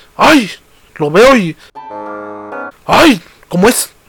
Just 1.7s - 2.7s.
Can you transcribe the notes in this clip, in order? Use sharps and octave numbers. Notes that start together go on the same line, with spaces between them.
G5 A5 B5
G#2
A#3
B3 C#4